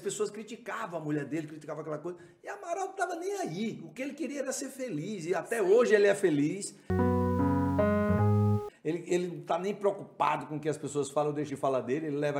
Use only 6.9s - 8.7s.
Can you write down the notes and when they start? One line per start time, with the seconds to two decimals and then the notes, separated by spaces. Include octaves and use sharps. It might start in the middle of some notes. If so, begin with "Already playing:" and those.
Already playing: F#2 F#4
6.99 B3
7.39 C#3
7.79 G#3
8.09 F#2
8.18 G#2 G#4